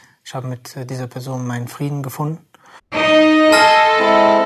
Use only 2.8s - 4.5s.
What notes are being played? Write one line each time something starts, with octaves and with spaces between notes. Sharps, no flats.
D#4 D#5
A4 G#5 A5 C6 F6 A#6
G#3 C4 E4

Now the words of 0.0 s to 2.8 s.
Ich habe mit äh, dieser Person meinen Frieden gefunden